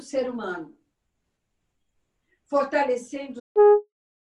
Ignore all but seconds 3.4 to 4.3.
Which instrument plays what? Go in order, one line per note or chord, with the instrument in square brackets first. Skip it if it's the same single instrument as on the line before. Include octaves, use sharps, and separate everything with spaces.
[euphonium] G#4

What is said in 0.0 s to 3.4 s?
ser humano. Fortalecendo